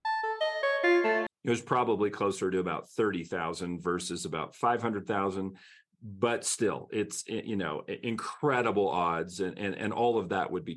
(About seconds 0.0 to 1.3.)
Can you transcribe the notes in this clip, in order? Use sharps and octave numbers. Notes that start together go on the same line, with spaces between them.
A5
A4
D#5
C#5
F4
A3